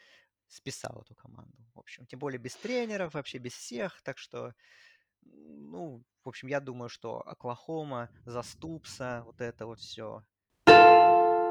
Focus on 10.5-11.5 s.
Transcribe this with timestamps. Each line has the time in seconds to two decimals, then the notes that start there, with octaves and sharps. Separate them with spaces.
10.67 F4 A4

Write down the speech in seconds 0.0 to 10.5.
списал эту команду. В общем, тем более без тренеров, вообще без всех, так что, ну, в общем, я думаю, что Оклахома заступся, вот это вот все,